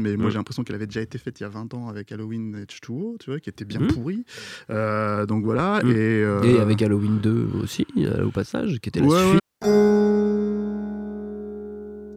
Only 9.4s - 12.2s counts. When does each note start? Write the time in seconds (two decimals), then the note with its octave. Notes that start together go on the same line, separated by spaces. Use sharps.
9.62 D2 G#3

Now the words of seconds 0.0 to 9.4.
Mais moi, Mm. j'ai l'impression qu'elle avait déjà été faite il y a 20 ans avec Halloween H2O, tu vois, qui était bien Mm. pourri. Euh, donc voilà. Mm. Et, euh, Et avec Halloween 2 aussi, euh, au passage, qui était la Ouais, suite